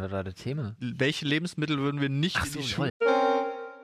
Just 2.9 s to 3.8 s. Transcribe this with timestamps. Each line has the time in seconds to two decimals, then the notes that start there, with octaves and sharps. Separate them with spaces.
3.01 A#4
3.04 C#4
3.07 C4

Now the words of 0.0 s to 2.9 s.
Was war das Thema? Welche Lebensmittel würden wir nicht Ach in die toll.